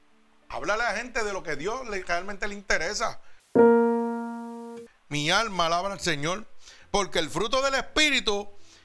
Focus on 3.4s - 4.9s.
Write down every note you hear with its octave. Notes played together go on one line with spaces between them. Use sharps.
A#3 A#4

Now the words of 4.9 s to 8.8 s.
Mi alma alaba al Señor. Porque el fruto del Espíritu